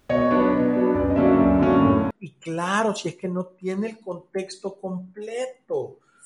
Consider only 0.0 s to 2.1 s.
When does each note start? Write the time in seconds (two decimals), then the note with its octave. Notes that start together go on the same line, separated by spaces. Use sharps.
0.09 B2 C#5 D#5
0.31 F#3 B3 D4
0.52 B2
0.74 F#3 B3 D4
0.95 F#2 D5
1.10 D#5
1.16 D3 F#3 A#3 C#4 D5 E5
1.38 F#2
1.59 D3 F#3 A#3 C#4
1.80 A2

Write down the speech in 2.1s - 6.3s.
Y claro, si es que no tiene el contexto completo,